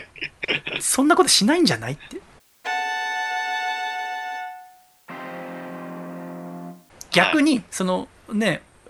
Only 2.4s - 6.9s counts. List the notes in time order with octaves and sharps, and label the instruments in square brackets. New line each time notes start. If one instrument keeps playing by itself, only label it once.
[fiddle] F#5 A5
[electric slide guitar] F3 C4 D#4 G4 C5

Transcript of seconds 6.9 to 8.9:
逆にそのね